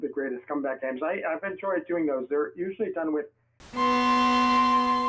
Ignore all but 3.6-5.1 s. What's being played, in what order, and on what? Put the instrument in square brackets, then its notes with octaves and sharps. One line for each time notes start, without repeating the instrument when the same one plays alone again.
[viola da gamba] B3 [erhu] C6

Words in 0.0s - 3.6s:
of the greatest comeback games. I, I've enjoyed doing those. They're usually done with